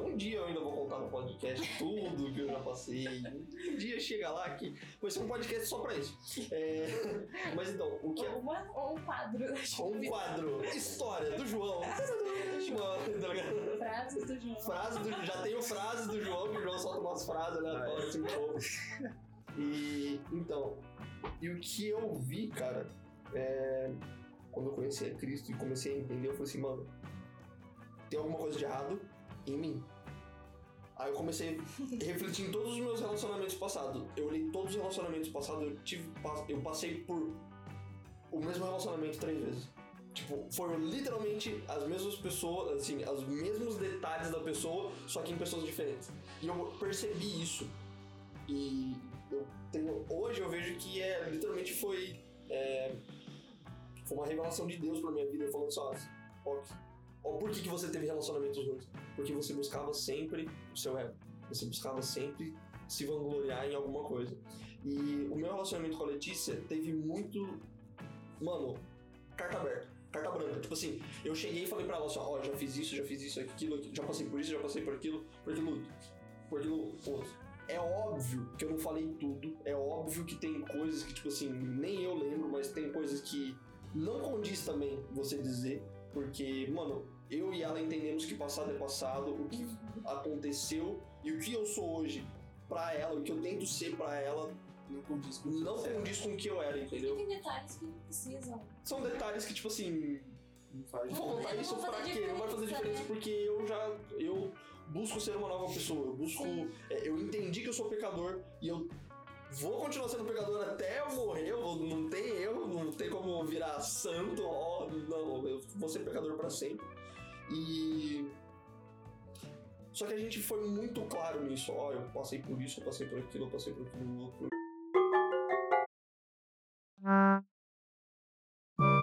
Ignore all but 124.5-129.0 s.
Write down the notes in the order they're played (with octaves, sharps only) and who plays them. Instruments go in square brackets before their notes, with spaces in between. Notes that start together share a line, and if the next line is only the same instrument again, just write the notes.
[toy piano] E4
F#4 G4 A4 G5 D6
F#4 D#5 G#5 D6
F#4 C5
G4 E5 F#5
G#4 C5 F5 F#5 G#5
[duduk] G3
[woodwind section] C#2 G3 [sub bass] C#3 [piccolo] D6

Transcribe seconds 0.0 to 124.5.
Um dia eu ainda vou contar no podcast tudo que eu já passei. Um dia chega lá que vai ser um podcast só pra isso. É, mas então, o que é Ou, uma, ou um quadro. um quadro? História do João. Frases do João. Frase do, já tenho frases do João, que o João solta umas frases aleatórias assim, pouco. E então, e o que eu vi, cara, é, quando eu conheci a Cristo e comecei a entender, eu falei assim, mano, tem alguma coisa de errado em mim. Aí eu comecei a refletir em todos os meus relacionamentos passados. Eu olhei todos os relacionamentos passados, eu tive, eu passei por o mesmo relacionamento três vezes. Tipo, foram literalmente as mesmas pessoas, assim, os mesmos detalhes da pessoa, só que em pessoas diferentes. E eu percebi isso. E eu tenho, hoje eu vejo que é literalmente foi, é, foi uma revelação de Deus pra minha vida, falando só, ó, ó, por que, que você teve relacionamentos ruins? Porque você buscava sempre o seu ego. Você buscava sempre se vangloriar em alguma coisa. E o meu relacionamento com a Letícia teve muito. Mano, carta aberta. Carta branca. Tipo assim, eu cheguei e falei pra ela assim: ó, já fiz isso, já fiz isso, aquilo, já passei por isso, já passei por aquilo, por aquilo, por aquilo outro. É óbvio que eu não falei tudo. É óbvio que tem coisas que, tipo assim, nem eu lembro, mas tem coisas que não condiz também você dizer. Porque, mano, eu e ela entendemos que passado é passado, o que aconteceu e o que eu sou hoje pra ela, o que eu tento ser pra ela, Não condiz com não condiz com o que eu era, E entendeu? tem detalhes que não precisam. São detalhes que, tipo assim, Não faz vou contar Não isso pra quê? Não vai fazer diferença, diferença porque eu já. Eu busco ser uma nova pessoa. Eu busco. Sim. é, eu entendi que eu sou pecador e eu vou continuar sendo pecador até eu morrer. Eu vou- não tem erro, não tem como virar santo. Ó, não, eu vou ser pecador pra sempre. E. Só que a gente foi muito claro nisso. Ó, eu passei por isso, eu passei por aquilo, eu passei por aquilo outro.